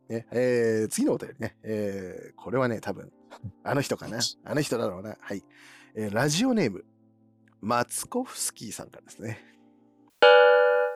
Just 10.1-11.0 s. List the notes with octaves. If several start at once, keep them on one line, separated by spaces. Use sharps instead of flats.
B4 D5 G#5 F6 F#6